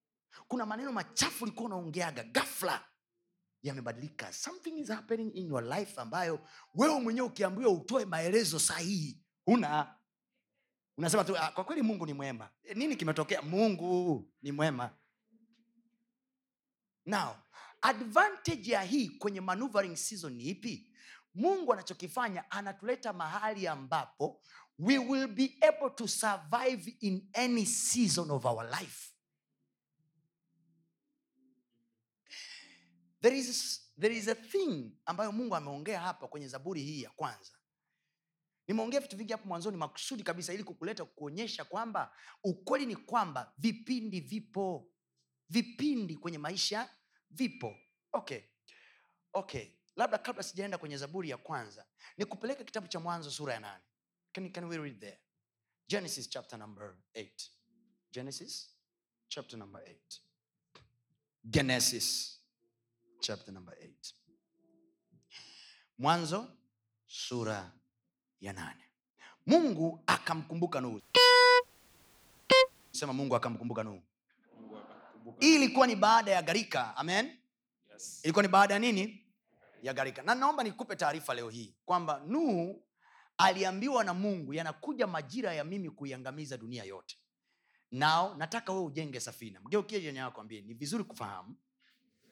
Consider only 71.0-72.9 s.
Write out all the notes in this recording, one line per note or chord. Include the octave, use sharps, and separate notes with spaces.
B4
C5